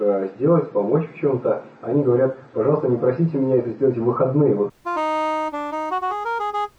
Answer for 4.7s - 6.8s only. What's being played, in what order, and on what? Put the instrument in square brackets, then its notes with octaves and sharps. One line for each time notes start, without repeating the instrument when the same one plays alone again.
[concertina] F4
D#4
D4
D#4
F#4
F#4
G#4
A#4
G#4
G#4